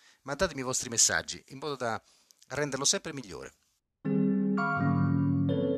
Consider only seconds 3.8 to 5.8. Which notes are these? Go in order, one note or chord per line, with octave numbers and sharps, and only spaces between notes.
D#3 G3 C4 G#4
F5 B5 C#6 D6 F6
G#2 D3 F3 F#3 A#3 C#4
C4 A4 B4 C#5